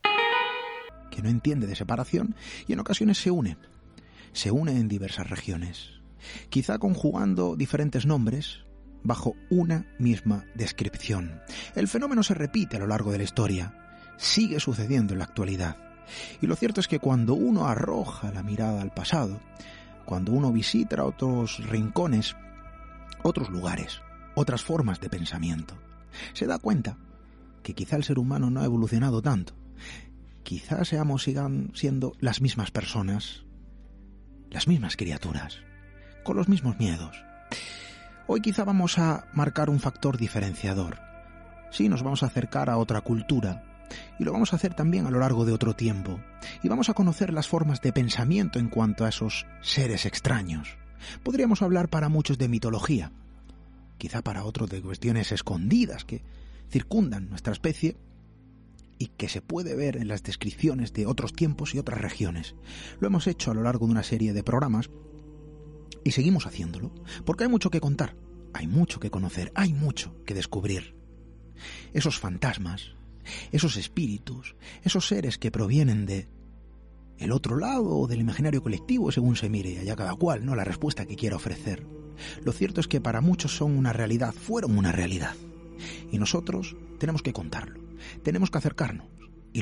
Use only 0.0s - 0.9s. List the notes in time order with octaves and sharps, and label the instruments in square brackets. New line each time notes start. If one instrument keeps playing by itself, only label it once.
[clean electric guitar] G#4
A#4
B4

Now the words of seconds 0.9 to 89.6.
que no entiende de separación, y en ocasiones se une. Se une en diversas regiones, quizá conjugando diferentes nombres bajo una misma descripción. El fenómeno se repite a lo largo de la historia, sigue sucediendo en la actualidad. Y lo cierto es que cuando uno arroja la mirada al pasado, cuando uno visita otros rincones, otros lugares, otras formas de pensamiento, se da cuenta que quizá el ser humano no ha evolucionado tanto. Quizá seamos sigan siendo las mismas personas, las mismas criaturas, con los mismos miedos. Hoy quizá vamos a marcar un factor diferenciador. Sí, nos vamos a acercar a otra cultura, y lo vamos a hacer también a lo largo de otro tiempo. Y vamos a conocer las formas de pensamiento en cuanto a esos seres extraños. Podríamos hablar para muchos de mitología, quizá para otros de cuestiones escondidas que circundan nuestra especie y que se puede ver en las descripciones de otros tiempos y otras regiones. Lo hemos hecho a lo largo de una serie de programas y seguimos haciéndolo, porque hay mucho que contar, hay mucho que conocer, hay mucho que descubrir. Esos fantasmas, esos espíritus, esos seres que provienen de el otro lado o del imaginario colectivo, según se mire, allá cada cual, ¿no? La respuesta que quiera ofrecer. Lo cierto es que para muchos son una realidad, fueron una realidad. Y nosotros tenemos que contarlo, tenemos que acercarnos. Y